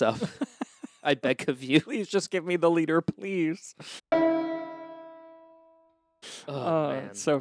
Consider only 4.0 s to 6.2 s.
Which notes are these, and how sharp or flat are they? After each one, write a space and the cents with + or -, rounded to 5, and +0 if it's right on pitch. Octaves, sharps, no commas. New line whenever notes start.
E4 -15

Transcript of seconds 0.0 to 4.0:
up. I beg of you. Please just give me the leader, please.